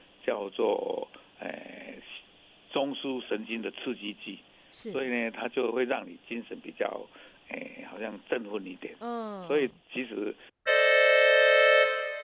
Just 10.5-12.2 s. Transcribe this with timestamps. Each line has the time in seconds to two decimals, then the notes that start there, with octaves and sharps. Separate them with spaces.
10.66 A4 C5 D5 D#5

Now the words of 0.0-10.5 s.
叫做哎中枢神经的刺激剂。所以呢，它就会让你精神比较，哎，好像振奋一点。嗯。所以其实